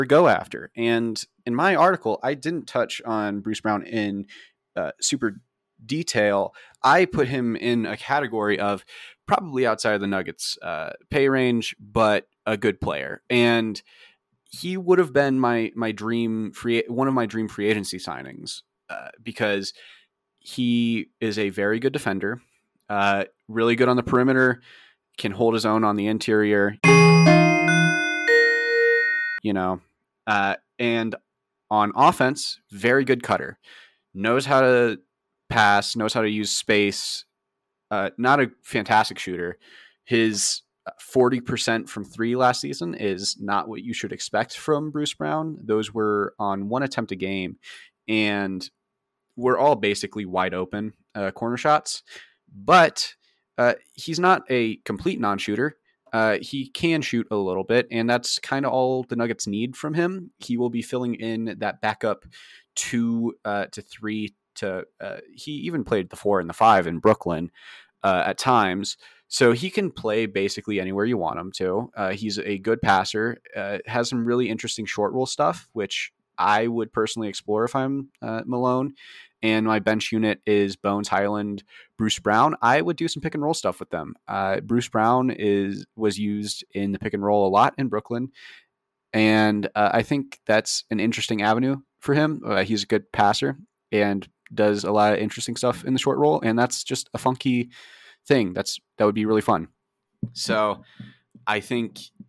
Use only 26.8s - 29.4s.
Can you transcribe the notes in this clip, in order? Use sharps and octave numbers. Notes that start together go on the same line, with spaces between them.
C#3 E3 G#4 C7 D#7
D#4 F4
F#6
A#4 A#6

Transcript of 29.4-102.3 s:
you know, uh, and on offense, very good cutter, knows how to pass, knows how to use space. Uh, not a fantastic shooter. His 40% from three last season is not what you should expect from Bruce Brown. Those were on one attempt a game, and we're all basically wide open uh, corner shots. But uh, he's not a complete non shooter. Uh, he can shoot a little bit, and that's kind of all the Nuggets need from him. He will be filling in that backup two uh, to three to. Uh, he even played the four and the five in Brooklyn uh, at times. So he can play basically anywhere you want him to. Uh, he's a good passer, has some really interesting short roll stuff, which I would personally explore if I'm Malone. And my bench unit is Bones Hyland, Bruce Brown. I would do some pick and roll stuff with them. Uh, Bruce Brown is was used in the pick and roll a lot in Brooklyn, and uh, I think that's an interesting avenue for him. Uh, he's a good passer and does a lot of interesting stuff in the short roll, and that's just a funky thing. That's that would be really fun. So I think